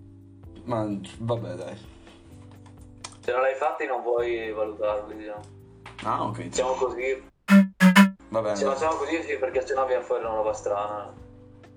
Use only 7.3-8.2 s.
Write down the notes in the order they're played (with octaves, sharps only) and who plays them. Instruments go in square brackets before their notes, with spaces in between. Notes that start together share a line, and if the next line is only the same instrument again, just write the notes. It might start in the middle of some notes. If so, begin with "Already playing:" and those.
[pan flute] G3
F#3
G3